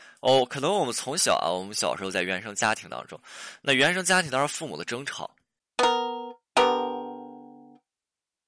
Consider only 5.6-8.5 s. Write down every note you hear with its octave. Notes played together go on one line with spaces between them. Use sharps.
B3 A#4
D3 B3 G4 A#4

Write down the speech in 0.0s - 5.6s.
哦，可能我们从小啊，我们小时候在原生家庭当中，那原生家庭当中父母的争吵，